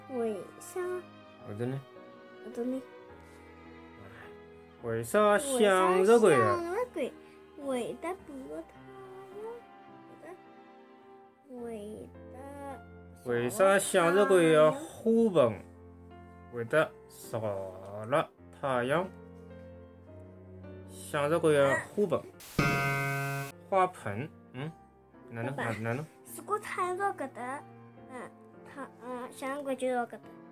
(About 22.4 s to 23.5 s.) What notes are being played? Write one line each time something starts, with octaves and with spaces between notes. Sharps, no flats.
C#3